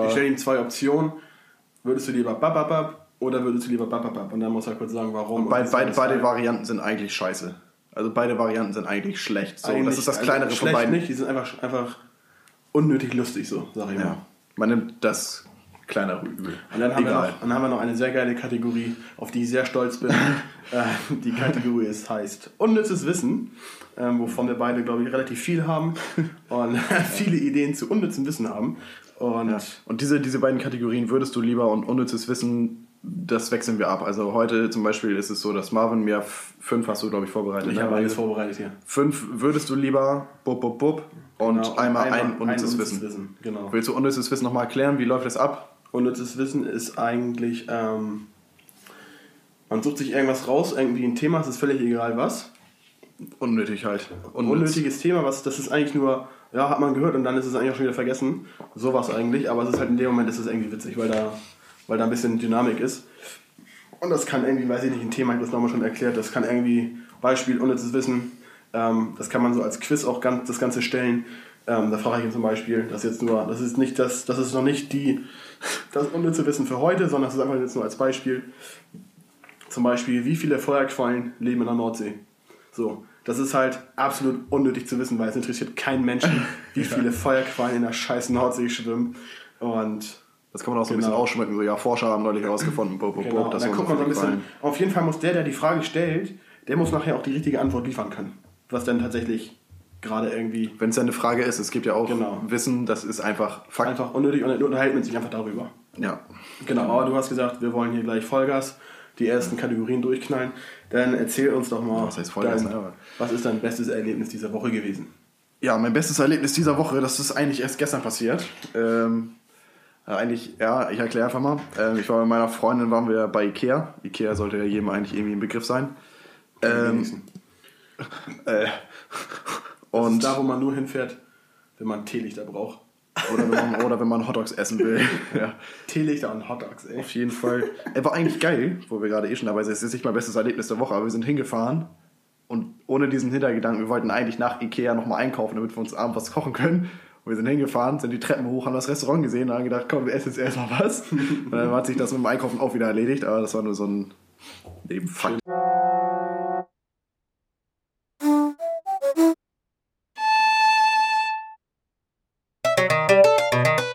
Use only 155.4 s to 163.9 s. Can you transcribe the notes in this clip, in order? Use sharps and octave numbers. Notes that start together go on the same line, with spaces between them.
F3 F#3 F#4
D4
E5
G5
C#5
E4
A5
E5
F#3
D#3
G3
A4
F5
B2
D#3
B4